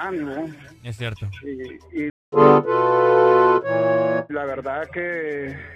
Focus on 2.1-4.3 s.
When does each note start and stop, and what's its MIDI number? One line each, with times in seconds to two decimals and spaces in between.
2.35 2.57 50
2.35 2.57 55
2.35 2.57 59
2.35 2.57 65
2.35 2.57 68
2.35 2.57 69
2.66 3.57 47
2.66 3.57 65
2.66 3.57 69
2.66 3.57 71
3.63 4.19 46
3.63 4.19 52
3.63 4.19 73